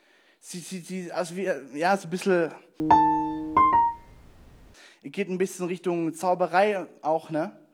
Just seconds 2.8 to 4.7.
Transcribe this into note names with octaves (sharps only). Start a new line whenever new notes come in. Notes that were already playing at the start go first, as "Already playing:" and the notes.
Already playing: D#3
A5
C6
A#5